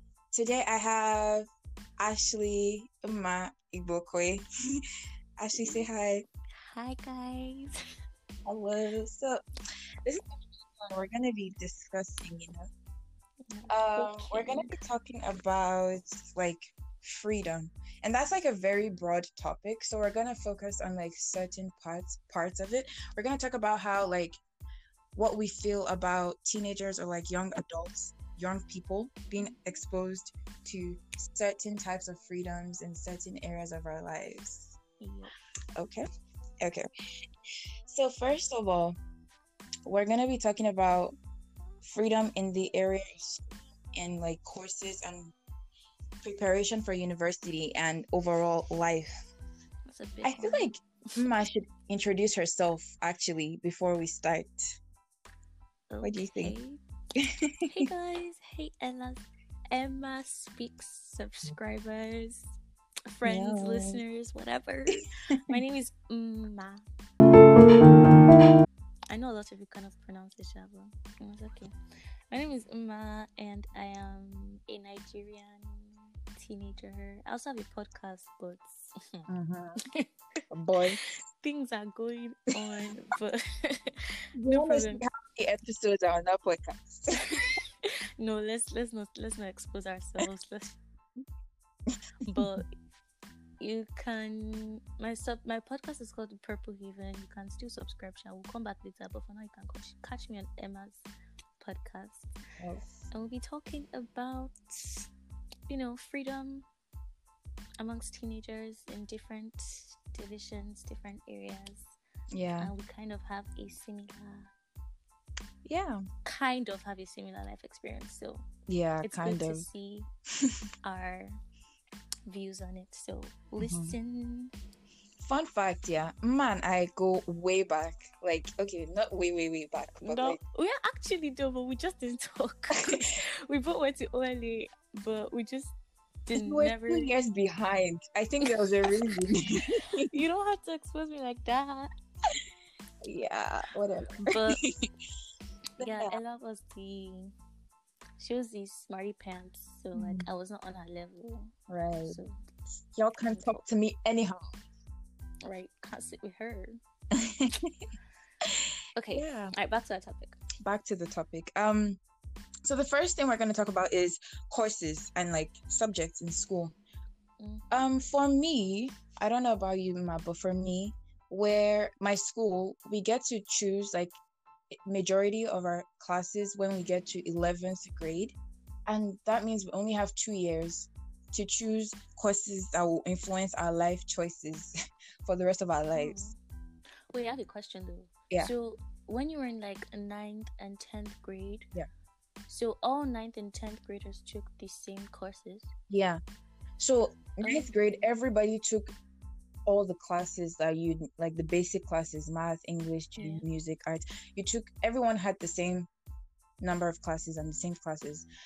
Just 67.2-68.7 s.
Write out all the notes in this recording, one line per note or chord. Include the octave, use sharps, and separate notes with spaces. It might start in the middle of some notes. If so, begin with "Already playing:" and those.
Already playing: C#3 A3 F4
A4
A#3
D#3
D#3
E4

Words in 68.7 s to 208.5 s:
I know a lot of you kind of pronounce it Shabo. It's okay. My name is Uma, and I am a Nigerian teenager. I also have a podcast, but mm-hmm. boy, things are going on. But no problem. How many episodes are on that podcast? no, let's let's not let's not expose ourselves. Let's, but you can my sub my podcast is called Purple Haven. You can still subscribe. I will come back later, but for now you can catch, catch me on Emma's podcast. Yes. And we'll be talking about you know, freedom amongst teenagers in different divisions, different areas. Yeah. And we kind of have a similar yeah kind of have a similar life experience so yeah it's kind good of to see our views on it so mm-hmm. listen. Fun fact yeah man i go way back like okay not way way way back but no like... we are actually though but we just didn't talk we both went to OLA but we just didn't We're never two years behind. I think there was a reason. you don't have to expose me like that. Yeah, whatever. But yeah, Ella was the she was the smarty pants, so mm. like I was not on her level. Right. So y'all can't talk to me anyhow. Right, can't sit with her. okay. Yeah. All right, back to that topic. Back to the topic. Um so the first thing we're going to talk about is courses and like subjects in school. Mm. Um, for me, I don't know about you, Mma, but for me, where my school, we get to choose like majority of our classes when we get to 11th grade, and that means we only have two years to choose courses that will influence our life choices for the rest of our lives. Wait, I have a question though. Yeah. So when you were in like ninth and tenth grade, yeah so all ninth and tenth graders took the same courses. Yeah. So ninth grade, everybody took all the classes that you like the basic classes, math, English, yeah. music, art. You took everyone had the same number of classes and the same classes.